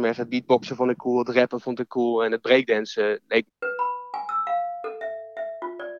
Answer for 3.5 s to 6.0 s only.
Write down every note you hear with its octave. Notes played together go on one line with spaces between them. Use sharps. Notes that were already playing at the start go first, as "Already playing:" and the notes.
B4
B5
G#5
E6
F5
A4
E5
E5
F4
D5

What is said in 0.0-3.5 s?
Maar, het beatboxen vond ik cool, het rappen vond ik cool en het breakdansen leek,